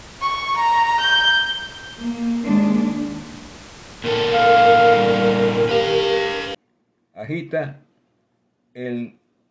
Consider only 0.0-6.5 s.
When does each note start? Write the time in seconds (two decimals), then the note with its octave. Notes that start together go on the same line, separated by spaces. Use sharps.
0.22 C#6
0.56 A#5
1.01 G6
1.99 A#3
2.44 D#2 G#3 D4
4.04 A#2 D#3 A4 A#4
4.33 F5
4.96 G3
5.69 G4 B4 F5